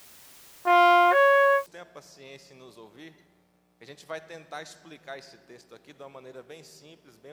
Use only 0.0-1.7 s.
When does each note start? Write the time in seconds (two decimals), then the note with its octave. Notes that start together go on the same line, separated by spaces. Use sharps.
0.66 F4
1.13 C#5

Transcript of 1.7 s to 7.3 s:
tenha paciência em nos ouvir. A gente vai tentar explicar esse texto aqui de uma maneira bem simples, bem